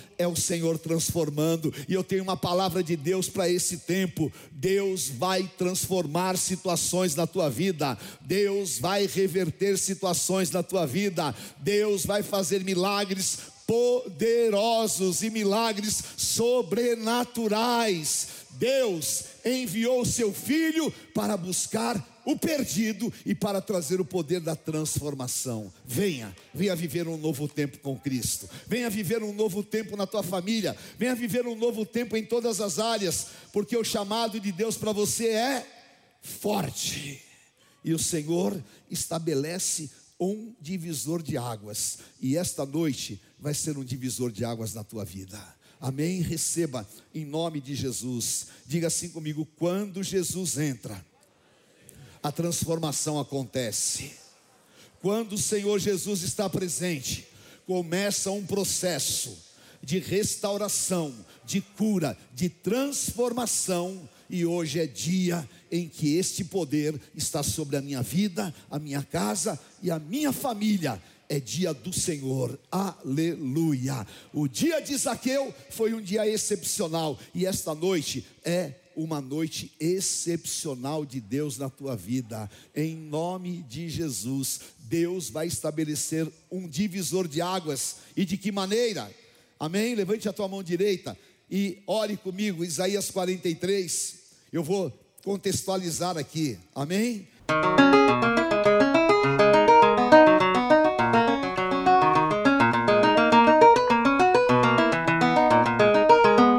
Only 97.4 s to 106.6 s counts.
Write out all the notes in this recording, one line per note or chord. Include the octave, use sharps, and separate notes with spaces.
D#3
F#3
C#4
G#4
B2
A#3
E4
G#3
G#3
C#4
E4
G#4
C#3
G#3
D#4
A#4
G#3
B3
D#4
F#3
F#3
B3
D#4
F#4
A#2
A#3
C#4
F#3
F#3
C#4
F#4
D#3
D#3
G#3
C#4
A#2
A#2
G#3
D#4
A#3
A#3
D#4
A#4
B4
A#3
C#4
F#4
B4
B2
A#3
E4
E3
E3
B3
D#4
A#2
A#2
G#3
D#4
A#4
G#3
B3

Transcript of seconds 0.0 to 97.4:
É o Senhor transformando, e eu tenho uma palavra de Deus para esse tempo. Deus vai transformar situações na tua vida, Deus vai reverter situações na tua vida, Deus vai fazer milagres poderosos e milagres sobrenaturais. Deus enviou seu filho para buscar o perdido e para trazer o poder da transformação. Venha, venha viver um novo tempo com Cristo. Venha viver um novo tempo na tua família. Venha viver um novo tempo em todas as áreas, porque o chamado de Deus para você é forte. E o Senhor estabelece um divisor de águas, e esta noite vai ser um divisor de águas na tua vida. Amém? Receba em nome de Jesus. Diga assim comigo: quando Jesus entra, a transformação acontece. Quando o Senhor Jesus está presente, começa um processo de restauração, de cura, de transformação, e hoje é dia em que este poder está sobre a minha vida, a minha casa e a minha família. É dia do Senhor, aleluia. O dia de Zaqueu foi um dia excepcional, e esta noite é uma noite excepcional de Deus na tua vida, em nome de Jesus. Deus vai estabelecer um divisor de águas, e de que maneira? Amém? Levante a tua mão direita e ore comigo, Isaías 43. Eu vou contextualizar aqui, amém?